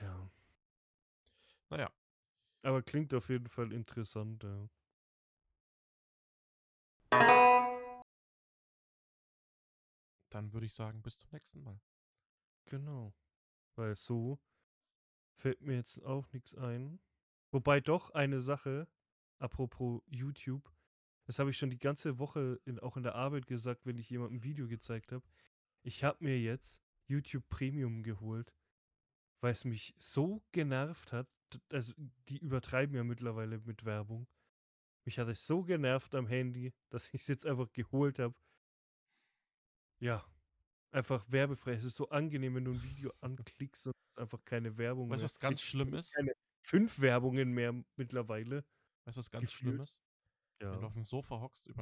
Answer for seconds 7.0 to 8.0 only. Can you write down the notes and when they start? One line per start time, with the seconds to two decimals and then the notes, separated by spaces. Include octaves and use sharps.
7.12 B2
7.20 A#3
7.28 B3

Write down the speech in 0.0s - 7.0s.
ja, Naja, aber klingt auf jeden Fall interessant, ja.